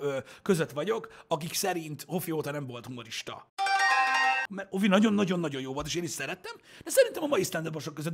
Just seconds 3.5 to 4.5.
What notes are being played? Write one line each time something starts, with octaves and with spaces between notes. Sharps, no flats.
G4
G5
G4 A#5
C4 G#5
C4
A#5
C4